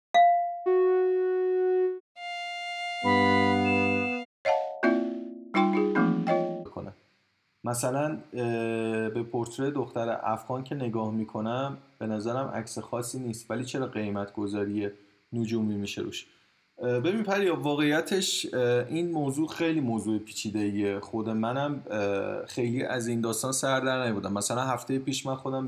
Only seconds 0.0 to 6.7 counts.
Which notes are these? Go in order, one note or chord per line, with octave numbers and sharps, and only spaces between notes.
F5
F#4
F5
G2 B3 B5
E7
C#5 D#5 F5 F#5 A5
A#3 C4 E4 F4 D5 E5
G3 D#4 F4 G5 C6
D#4 F4 G#4
E3 F3 A3 A#3 C4 D#4
F4 C#5 D#5 G5